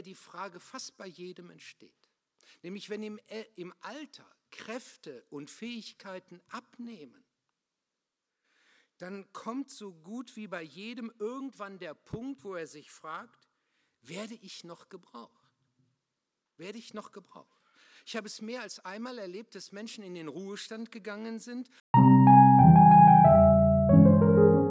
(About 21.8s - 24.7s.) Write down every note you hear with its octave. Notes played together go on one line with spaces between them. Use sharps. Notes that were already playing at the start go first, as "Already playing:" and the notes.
C3 G3 C4 A#5
G#5
F2 C#3 E3 G3 G5
G#5
G#5
G5
E2 C#3 G3 E5
G2 E3 G#3 C#4 C#5
C5
A#4
G#4
C#4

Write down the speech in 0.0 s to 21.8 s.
die Frage fast bei jedem entsteht. Nämlich wenn im, äh, im Alter Kräfte und Fähigkeiten abnehmen, dann kommt so gut wie bei jedem irgendwann der Punkt, wo er sich fragt, werde ich noch gebraucht? Werde ich noch gebraucht? Ich habe es mehr als einmal erlebt, dass Menschen in den Ruhestand gegangen sind